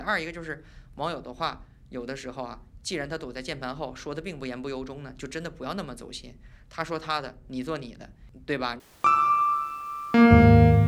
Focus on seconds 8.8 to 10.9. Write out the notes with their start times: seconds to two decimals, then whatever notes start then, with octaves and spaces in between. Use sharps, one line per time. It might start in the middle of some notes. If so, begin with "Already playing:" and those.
9.04 D6 E6
10.14 A#3
10.31 D#2 G#2